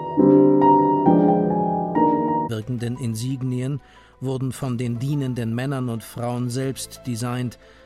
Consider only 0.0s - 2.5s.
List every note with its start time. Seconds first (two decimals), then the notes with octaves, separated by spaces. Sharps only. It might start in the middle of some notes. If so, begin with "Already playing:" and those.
Already playing: A#5
0.17 D3 G3 C4
0.61 A#5
1.06 F3 G#3 D4 G5
1.28 G5
1.50 G#5
1.95 D#3 A#3 D4 A#5
2.28 A#5